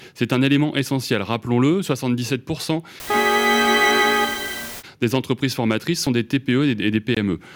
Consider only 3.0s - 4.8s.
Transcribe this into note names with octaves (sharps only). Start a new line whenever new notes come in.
A#3 D4 F#4 G#4 G6 B6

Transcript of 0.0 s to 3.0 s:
C'est un élément essentiel. Rappelons-le, 77%